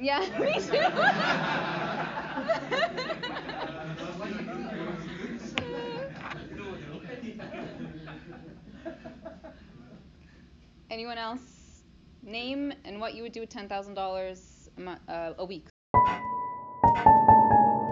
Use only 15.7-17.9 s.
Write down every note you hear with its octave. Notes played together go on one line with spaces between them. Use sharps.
B5
A#5
A5
A5
G#5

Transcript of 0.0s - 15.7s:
Yeah, me Anyone else? Name and what you would do with ten thousand dollars a uh, a week.